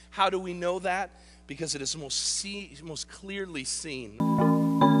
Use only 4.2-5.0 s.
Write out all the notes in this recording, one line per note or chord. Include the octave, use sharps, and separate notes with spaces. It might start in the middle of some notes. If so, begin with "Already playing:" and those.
Already playing: E3 A3 C#4 B5
E3 A3 C#4
D#3 A3 C#4 B5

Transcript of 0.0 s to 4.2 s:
How do we know that? Because it is most, see, most clearly seen.